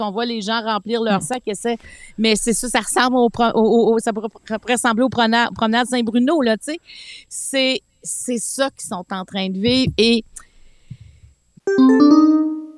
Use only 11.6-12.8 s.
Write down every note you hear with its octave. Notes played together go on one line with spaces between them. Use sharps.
G4
C4
A4
D4
D#4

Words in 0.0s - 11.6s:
Puis on voit les gens remplir Mm. leurs sacs. essaient- mais c'est ça, ça ressemble au, au- au- ça pourrait, ressembler au promenade, promenade Saint-Bruno là, tu sais. C'est c'est ça qu'ils sont en train de vivre et